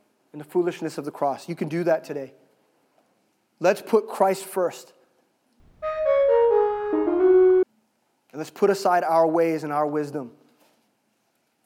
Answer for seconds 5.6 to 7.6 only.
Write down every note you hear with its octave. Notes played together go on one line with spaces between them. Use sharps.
D#5
C#5
A#4
G#4
D#4
F4
F#4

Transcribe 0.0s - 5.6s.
and the foolishness of the cross. You can do that today. Let's put Christ first.